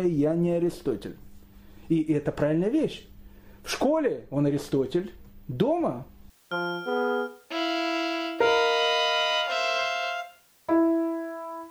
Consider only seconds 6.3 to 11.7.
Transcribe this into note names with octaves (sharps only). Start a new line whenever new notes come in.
F3 F6
B3 G#4
E4 F5
A#4 D#5 F5 B5
C5 E5
E4